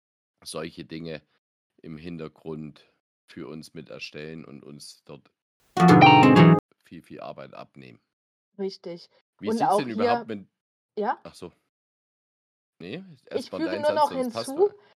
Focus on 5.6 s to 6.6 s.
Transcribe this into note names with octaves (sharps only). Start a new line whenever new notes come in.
F2 F#4
G#2 B2 D3
G5 A#5
G#3 C4
E3 F#3 G#4 C5